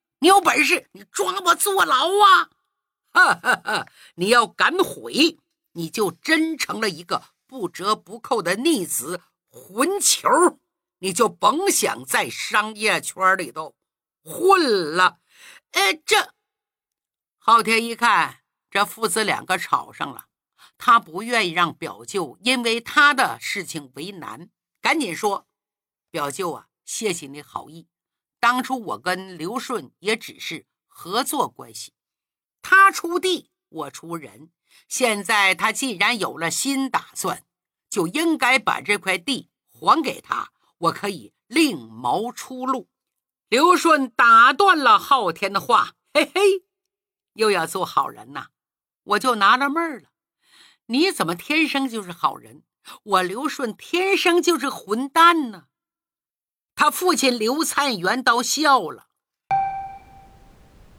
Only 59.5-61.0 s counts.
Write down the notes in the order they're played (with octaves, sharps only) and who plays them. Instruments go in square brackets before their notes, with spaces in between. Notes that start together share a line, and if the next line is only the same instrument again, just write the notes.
[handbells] G5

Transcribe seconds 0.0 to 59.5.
你有本事，你抓我坐牢啊！哈哈哈！你要敢毁，你就真成了一个不折不扣的逆子混球，你就甭想在商业圈里头。混了，哎，这昊天一看，这父子两个吵上了，他不愿意让表舅因为他的事情为难，赶紧说：“表舅啊，谢谢你好意。当初我跟刘顺也只是合作关系，他出地，我出人。现在他既然有了新打算，就应该把这块地还给他，我可以另谋出路。”刘顺打断了昊天的话：“嘿嘿，又要做好人呐？我就纳了闷了，你怎么天生就是好人？我刘顺天生就是混蛋呢？”他父亲刘灿元倒笑了